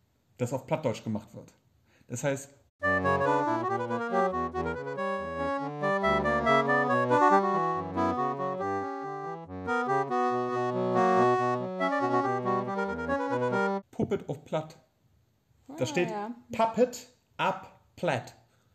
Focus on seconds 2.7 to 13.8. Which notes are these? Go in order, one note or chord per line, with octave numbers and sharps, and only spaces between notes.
F#2 D5
C#3 C#5
C#5
D4 B4
A#2 E4
F#4
A#2 G4
B4
A#3 B4
A#4
F#3 G4
E2 F#4
E2 F#4
A#4
C#3 B4
B4
G3 C#5
E2
C#4
D3
G3 D5
D2 E5
A#3 D5
C#3 E5
B3 D5
B2 C#5
D4 B4
F#4
G3 G4
F#4
E3
F#2
B3 E4
C#3 F#4
F#3 F#4
G2 G4
C#4
D3
E3
F#2
B3 A#4
C#3 G4
B3 F#4
B2
B2
F#3
A#3 F#4
B2
B2
F#3
C#4 E5
D5
B2 F#4
F#4
B2 G4
G3 F#4
G3 G4
A#4
E2 A#4
A#4
C#4 C#5
B4
B2 B4
B4
G3 A#4